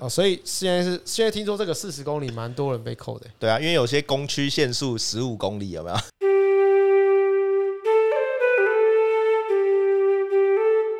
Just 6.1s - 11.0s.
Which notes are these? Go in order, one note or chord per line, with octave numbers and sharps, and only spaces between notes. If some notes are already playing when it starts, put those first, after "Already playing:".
G4
A4
D5
C5
B4
G4
A4
G4
G4
A4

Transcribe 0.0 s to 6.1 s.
哦，所以现在是现在听说这个四十公里蛮多人被扣的。对啊，因为有些工区限速十五公里，有没有？